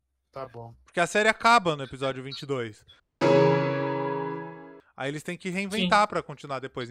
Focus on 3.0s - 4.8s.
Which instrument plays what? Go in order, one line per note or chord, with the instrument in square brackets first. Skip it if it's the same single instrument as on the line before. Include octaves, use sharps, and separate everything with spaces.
[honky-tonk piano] C#3 E3 C#4 G#4 A#4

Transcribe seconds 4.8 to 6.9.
Aí eles têm que reinventar pra continuar depois.